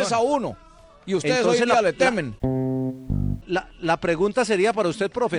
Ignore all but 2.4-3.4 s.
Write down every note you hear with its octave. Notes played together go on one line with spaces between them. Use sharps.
C3
G1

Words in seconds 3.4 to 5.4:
La, la- la pregunta sería para usted, profe.